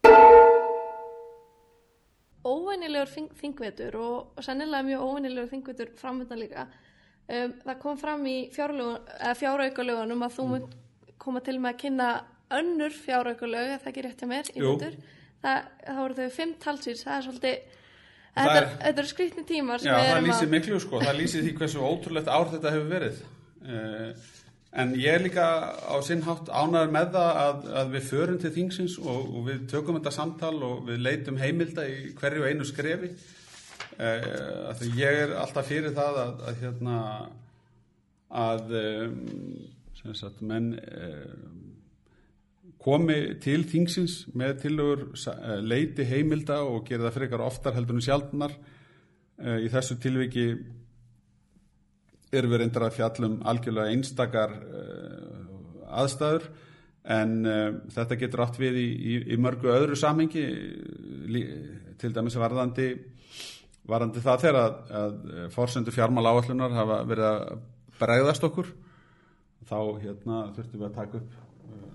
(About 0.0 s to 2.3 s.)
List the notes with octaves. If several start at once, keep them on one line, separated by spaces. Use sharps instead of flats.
A#4 E5 A5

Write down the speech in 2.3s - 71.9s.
óveinilegur þing, þingvetur og, og sennilega mjög óveinilegur þingvetur framöndan líka. Um, það kom fram í fjáraukalögunum að þú munt koma til með að kynna önnur fjáraukalög, ef það ekki rétt hjá mér, í vetur. Það, voru þau fimm talsins, það er svolítið, þetta, er- er, þetta eru skrýtni tímar Já, það lýsir miklu sko, það lýsir því hversu ótrúlegt ár þetta hefur verið. Uh, en ég er líka á sinn hátt ánæður með það að, að við förum til þingsins og, og við tökum þetta samtal og við leitum heimilda í hverju einu skrefi. Uh, ég er alltaf fyrir það að, að hérna að um, sem sagt, menn um, komi til þingsins með tillögur eh, leiti heimilda og gera það frekar oftar heldur en sjaldnar. Eh, í þessu tilviki erum við reyndar að fjallum algjörlega einstakar uh, aðstæður en þetta getur átt við í, í, í mörgu öðru samhengi lí, til dæmis varðandi varðandi það þegar að, að forsendu fjármál áallunar hafa verið að bregðast okkur þá hérna þurftum við að taka upp